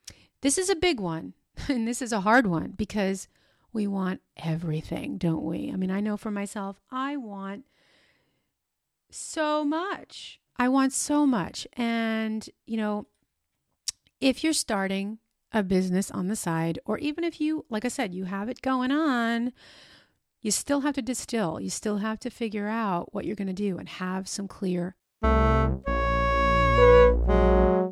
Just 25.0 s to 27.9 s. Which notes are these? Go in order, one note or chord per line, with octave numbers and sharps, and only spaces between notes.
C2 A3
A#1 C#5
B4
F#3 G#3